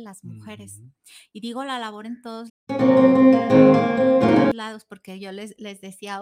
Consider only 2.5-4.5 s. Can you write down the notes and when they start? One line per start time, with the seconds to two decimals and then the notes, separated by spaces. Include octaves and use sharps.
2.69 C#4
2.79 C3 F#3 A#3 C4
2.97 C4
3.15 C4
3.32 A#3
3.50 D#2 D#3 G#3 C4
3.74 A#3
3.97 C4
4.21 F#2 C#3 F#3 A#3 F4
4.28 D#4
4.36 C#4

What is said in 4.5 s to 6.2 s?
lados porque yo les, les decía